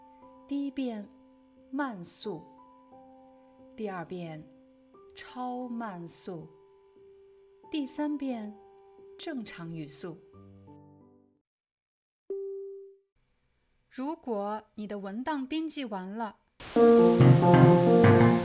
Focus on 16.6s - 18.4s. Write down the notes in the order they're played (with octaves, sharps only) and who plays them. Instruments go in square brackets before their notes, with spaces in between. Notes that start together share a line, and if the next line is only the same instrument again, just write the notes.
[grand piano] A#3
F3
[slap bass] C3 D#3 [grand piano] F3
[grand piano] F3
[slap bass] C3 D#3
[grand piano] F3
A#3
[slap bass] G#2 C3
[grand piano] F3
[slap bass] A#2